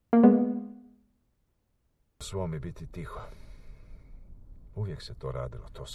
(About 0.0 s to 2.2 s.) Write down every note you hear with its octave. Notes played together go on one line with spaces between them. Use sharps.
A#3
G#3 B3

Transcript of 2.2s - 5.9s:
svom i biti tiho. Uvijek se to radilo, to s